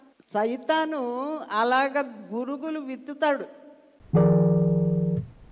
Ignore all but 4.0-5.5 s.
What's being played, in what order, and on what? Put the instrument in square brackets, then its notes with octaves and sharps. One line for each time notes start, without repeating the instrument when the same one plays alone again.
[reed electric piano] D#3 F3 G#4 A#4 D5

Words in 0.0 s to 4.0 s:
సైతాను అలాగ గురుగులు విత్తుతాడు.